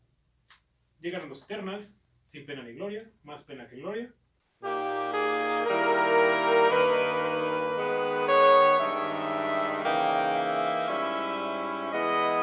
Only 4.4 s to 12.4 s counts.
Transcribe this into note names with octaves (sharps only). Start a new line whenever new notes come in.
A#2 A#3 D#4 G4
G#4
D#3 G3 A#3 E4 A#4
G2 D#3 A#3 D#4 B4
B4
D#3 G#3 B3
C#5
G2 D#3 G#3 D#4 E5
C#3 E3 A#3 D#4 G5
E5
G#2 G3 C#4 E4
E3 G#3 B3 E4 D#5